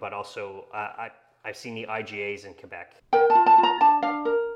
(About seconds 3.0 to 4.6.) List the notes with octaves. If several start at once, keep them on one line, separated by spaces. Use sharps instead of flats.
A#4 G5
A5
F4
A5
F4
A#5
D4 A5
D4 F5
A#4